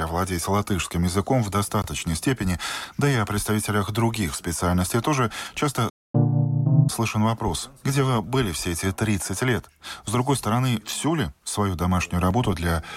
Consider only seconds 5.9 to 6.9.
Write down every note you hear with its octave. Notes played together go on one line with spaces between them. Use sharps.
A#2 D3
C3 D#3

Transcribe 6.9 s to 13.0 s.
слышен вопрос, где вы были все эти 30 лет? С другой стороны, всю ли свою домашнюю работу для